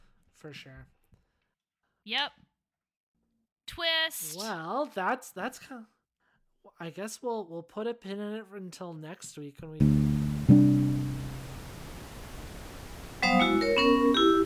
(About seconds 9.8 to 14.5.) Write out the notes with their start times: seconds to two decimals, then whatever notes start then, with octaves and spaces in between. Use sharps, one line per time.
9.81 D2
10.49 C3 G3 C4 D4
13.23 F#3 G3 B3 C5 F5 D#6
13.40 G#3 E4 F#4
13.61 A#4 C#5
13.77 B3 C#4 A#4
14.14 E4 G4